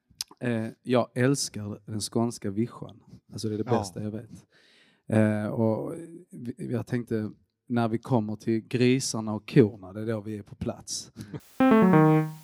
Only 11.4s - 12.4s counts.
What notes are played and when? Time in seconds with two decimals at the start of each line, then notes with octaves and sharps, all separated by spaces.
11.60 C4
11.71 A3
11.82 F#3
11.93 D#3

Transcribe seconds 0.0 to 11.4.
eh, jag älskar den skånska vischan. Alltså det är det bästa jag vet. Eh, och jag tänkte, när vi kommer till grisarna och korna, det är då vi är på plats.